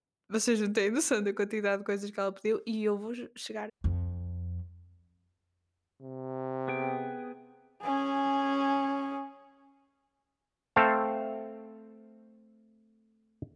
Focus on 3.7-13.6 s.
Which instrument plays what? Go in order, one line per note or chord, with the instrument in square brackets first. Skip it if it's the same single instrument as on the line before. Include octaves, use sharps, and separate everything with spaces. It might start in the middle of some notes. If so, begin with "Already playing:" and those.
[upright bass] F2
[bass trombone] C3
[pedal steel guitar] B3 G#4 G5
[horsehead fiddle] C#4 G#4
[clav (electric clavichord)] A3 C4 A4 C5 F5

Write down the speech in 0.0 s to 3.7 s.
vocês não têm noção da quantidade de coisas que ela pediu e eu vou chegar